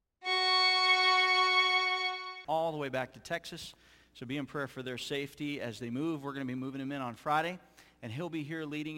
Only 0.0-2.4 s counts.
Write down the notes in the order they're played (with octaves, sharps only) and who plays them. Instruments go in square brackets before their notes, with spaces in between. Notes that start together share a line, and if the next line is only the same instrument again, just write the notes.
[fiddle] F#4 C#6